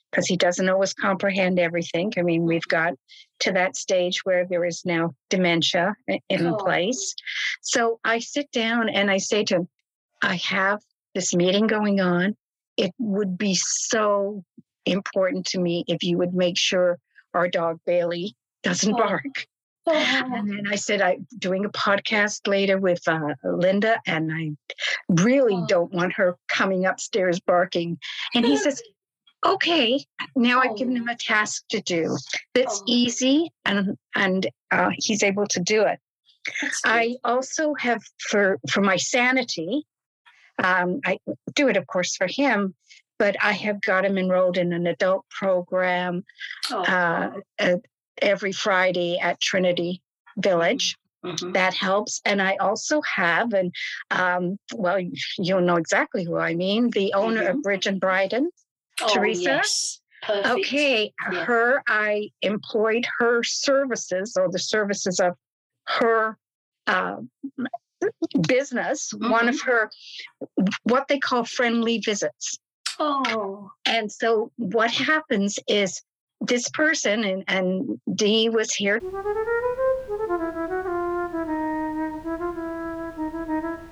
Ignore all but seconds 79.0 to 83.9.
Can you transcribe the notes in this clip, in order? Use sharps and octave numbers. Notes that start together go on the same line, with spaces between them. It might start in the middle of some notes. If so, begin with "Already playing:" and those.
F#4
G4
G#4
A4
A#4
B4
C5
G#4
A4
F4
E4
E4
F#4
G4
F4
E4
D#4
E4
F4
E4
D#4
E4
D#4
E4